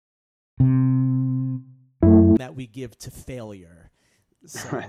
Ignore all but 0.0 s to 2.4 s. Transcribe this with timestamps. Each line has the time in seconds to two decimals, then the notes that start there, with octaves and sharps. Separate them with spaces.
0.60 C3
2.03 F#2 A3 E4